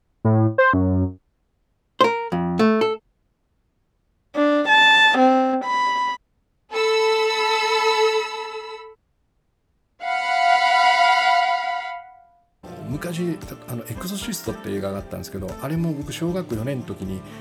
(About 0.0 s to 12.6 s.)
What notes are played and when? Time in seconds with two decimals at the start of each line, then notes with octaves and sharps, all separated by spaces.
0.25 A2
0.58 C5
0.73 F#2
2.01 A#4 C5
2.32 F2
2.59 A3
2.81 A4
4.35 D4
4.69 A5
5.18 C4
5.64 B5
6.72 A4 B5 E6
10.04 F5 F#5 B5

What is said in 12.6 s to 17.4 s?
昔 あの「エクソシスト」って映画があったんですけどあれも僕小学4年の時に、